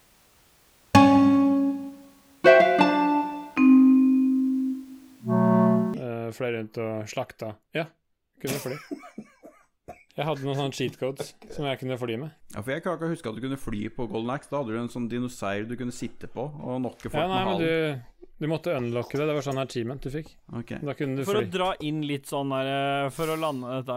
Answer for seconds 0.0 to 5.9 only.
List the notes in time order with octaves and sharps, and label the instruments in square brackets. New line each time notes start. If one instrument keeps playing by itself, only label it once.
[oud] C#4
[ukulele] F#4 C5 E5 G5
F5
D4 A5
[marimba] C4 D#4
[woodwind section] B2 F#3 A3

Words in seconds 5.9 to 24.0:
Uh, fløy rundt og slakta. Ja, kunne fly. Jeg hadde noen sånne cheat codes som jeg kunne fly med. Ja, for jeg kan ikke huske at du kunne fly på Golden Axe. Da hadde du en sånn dinosaur du kunne sitte på og nokke folk Ja, nei, med men halen. du, du måtte unlocke det. Det var sånn achievement du fikk. Okay. Da kunne du For å dra inn litt sånn der eh, For å lande dette